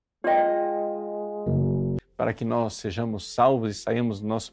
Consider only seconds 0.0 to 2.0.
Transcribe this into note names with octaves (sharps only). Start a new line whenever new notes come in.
G#3 F4 D5 D#5 G5
F#1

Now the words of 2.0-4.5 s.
para que nós sejamos salvos e saímos do nosso